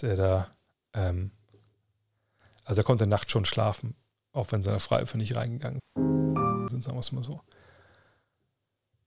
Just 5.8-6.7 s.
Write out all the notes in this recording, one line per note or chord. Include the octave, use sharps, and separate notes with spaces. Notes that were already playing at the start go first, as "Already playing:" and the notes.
F2 C3 D#3 G#3
A#2 G3 D6